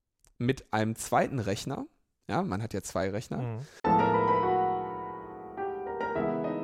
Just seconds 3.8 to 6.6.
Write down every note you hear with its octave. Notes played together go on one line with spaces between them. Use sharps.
A2 F3 G#3 B3 A4 A5
A#4 A#5
B4 B5
B4 B5
F#4 F#5
G4 G5
A#4 A#5
A#4 A#5
C#3 E3 G#3 B3 E4 E5
D#4 D#5